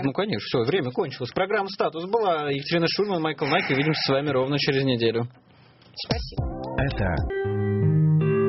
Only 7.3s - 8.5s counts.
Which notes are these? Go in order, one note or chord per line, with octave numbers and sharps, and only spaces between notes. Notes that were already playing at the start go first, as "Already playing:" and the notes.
Already playing: G4
G#2
D#3
A2 G4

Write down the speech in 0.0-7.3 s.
Ну, конечно, все, время кончилось. Программа «Статус» была. Екатерина Шульман, Майкл Найк. Увидимся с вами ровно через неделю. Спасибо. Это